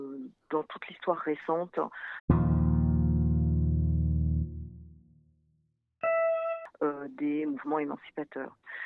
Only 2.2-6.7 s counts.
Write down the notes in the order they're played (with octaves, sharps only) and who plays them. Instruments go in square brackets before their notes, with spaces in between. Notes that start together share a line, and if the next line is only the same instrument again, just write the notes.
[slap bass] D#2 A#2 F3
[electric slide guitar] E5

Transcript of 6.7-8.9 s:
des mouvements émancipateurs.